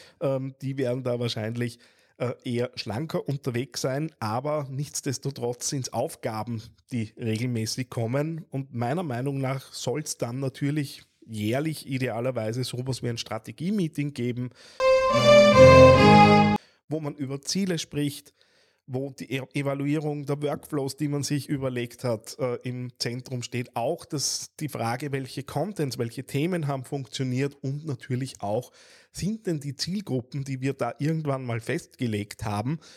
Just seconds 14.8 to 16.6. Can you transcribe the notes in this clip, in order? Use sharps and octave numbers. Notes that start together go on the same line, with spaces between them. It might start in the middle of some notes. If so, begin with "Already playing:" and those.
Already playing: C5
B2 G#3 D5
F2 C3 D#3 C5
G#2 D#3 G#3 G#4